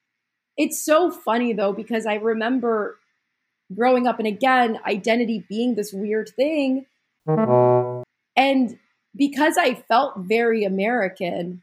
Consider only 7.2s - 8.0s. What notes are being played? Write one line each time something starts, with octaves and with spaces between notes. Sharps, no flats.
D#3
A3
B2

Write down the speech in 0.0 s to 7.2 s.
it's so funny though, because I remember growing up and again, identity being this weird thing